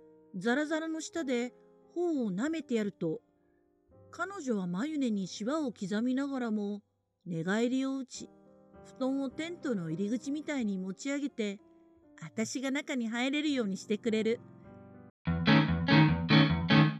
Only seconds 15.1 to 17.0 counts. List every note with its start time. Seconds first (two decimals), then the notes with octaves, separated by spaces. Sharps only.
15.27 E2
15.47 D#3 A3 C#4
15.68 E2
15.88 D#3 A3 C#4
16.09 E2
16.30 D#3 A3 C#4
16.50 E2
16.70 D#3 A3 C#4